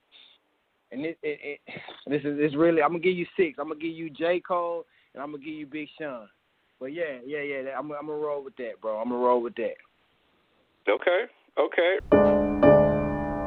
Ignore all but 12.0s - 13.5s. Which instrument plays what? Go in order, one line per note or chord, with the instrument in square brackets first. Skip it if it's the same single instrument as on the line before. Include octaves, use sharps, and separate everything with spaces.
[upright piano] D2 D3 G#3 D4 [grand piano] D5
[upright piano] D2 D3 G#3 D4 [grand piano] D5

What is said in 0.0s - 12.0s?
And it, it, it this is it's really I'm gonna give you six. I'm gonna give you J Cole and I'm gonna give you Big Sean. But yeah, yeah, yeah. I'm I'm gonna roll with that, bro. I'm gonna roll with that. Okay, okay.